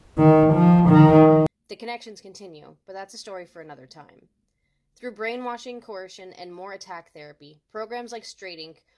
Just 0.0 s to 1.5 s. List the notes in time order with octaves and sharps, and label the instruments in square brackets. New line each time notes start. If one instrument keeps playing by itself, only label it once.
[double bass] D#3
F3
D#3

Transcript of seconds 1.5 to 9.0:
The connections continue, but that's a story for another time. Through brainwashing, coercion, and more attack therapy, programs like Straight Inc.